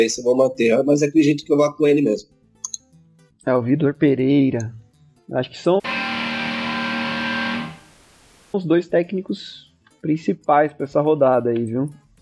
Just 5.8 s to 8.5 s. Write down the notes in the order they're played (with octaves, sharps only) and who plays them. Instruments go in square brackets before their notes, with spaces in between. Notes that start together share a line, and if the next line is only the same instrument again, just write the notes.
[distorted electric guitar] D#2 G3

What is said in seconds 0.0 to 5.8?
aí se vou manter. Mas acredito que eu vou com ele mesmo. É o Vitor Pereira. Acho que são